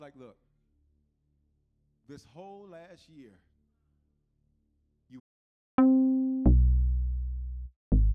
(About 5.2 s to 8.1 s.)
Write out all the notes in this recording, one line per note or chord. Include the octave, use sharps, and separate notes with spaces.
C4
B1
G#1